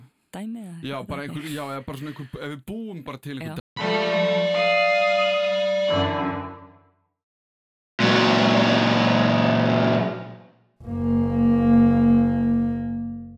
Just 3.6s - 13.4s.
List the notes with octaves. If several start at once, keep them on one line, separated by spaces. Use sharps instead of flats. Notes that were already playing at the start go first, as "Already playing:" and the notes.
F3 A3 A4 D5 B5
F5 D#6
F#2 D3 E3
A#2 F#3
F#1 A#3